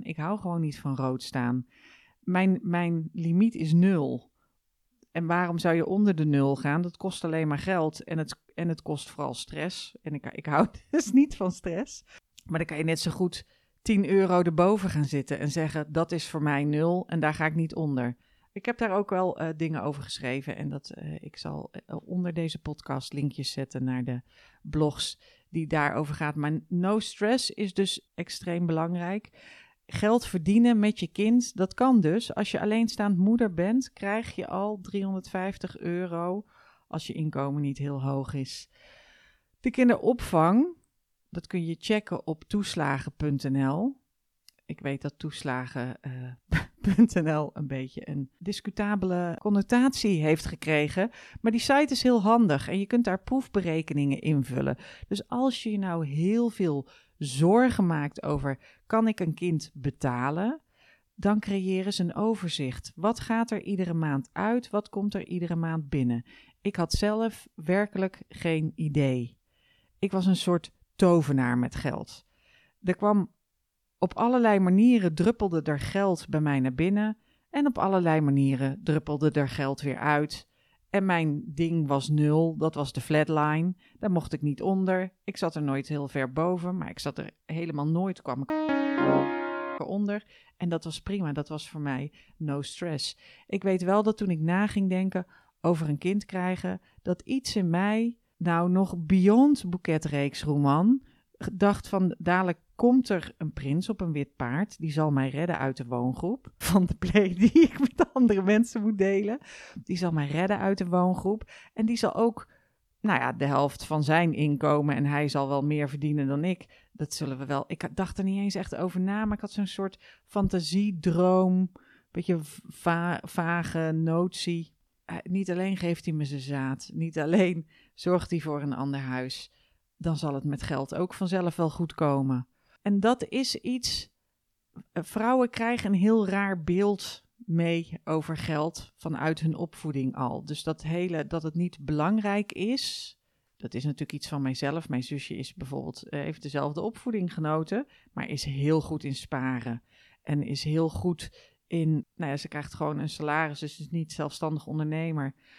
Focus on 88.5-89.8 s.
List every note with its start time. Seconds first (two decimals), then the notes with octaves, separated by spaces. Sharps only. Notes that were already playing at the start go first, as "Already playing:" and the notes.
Already playing: D#4
88.69 C#4
88.98 C#2 C#3 G3 C4 D#4 F4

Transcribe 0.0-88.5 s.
Ik hou gewoon niet van rood staan. Mijn, mijn limiet is nul. En waarom zou je onder de nul gaan? Dat kost alleen maar geld en het, en het kost vooral stress. En ik, ik hou dus niet van stress. Maar dan kan je net zo goed 10 euro erboven gaan zitten en zeggen: dat is voor mij nul en daar ga ik niet onder. Ik heb daar ook wel uh, dingen over geschreven en dat, uh, ik zal uh, onder deze podcast linkjes zetten naar de blogs die daarover gaat. Maar no stress is dus extreem belangrijk. Geld verdienen met je kind, dat kan dus. Als je alleenstaand moeder bent, krijg je al 350 euro als je inkomen niet heel hoog is. De kinderopvang, dat kun je checken op toeslagen.nl. Ik weet dat toeslagen.nl een beetje een discutabele connotatie heeft gekregen. Maar die site is heel handig en je kunt daar proefberekeningen invullen. Dus als je nou heel veel zorgen maakt over: kan ik een kind betalen? Dan creëren ze een overzicht. Wat gaat er iedere maand uit? Wat komt er iedere maand binnen? Ik had zelf werkelijk geen idee. Ik was een soort tovenaar met geld. Er kwam op allerlei manieren druppelde er geld bij mij naar binnen en op allerlei manieren druppelde er geld weer uit. En mijn ding was nul, dat was de flatline. Daar mocht ik niet onder. Ik zat er nooit heel ver boven, maar ik zat er helemaal nooit, kwam ik